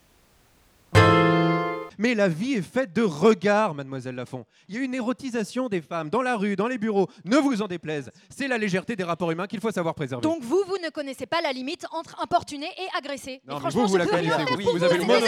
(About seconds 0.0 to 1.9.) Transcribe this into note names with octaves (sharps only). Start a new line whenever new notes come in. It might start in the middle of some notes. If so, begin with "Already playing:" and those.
G#2 E3 F4 G#4 A4 C5 C6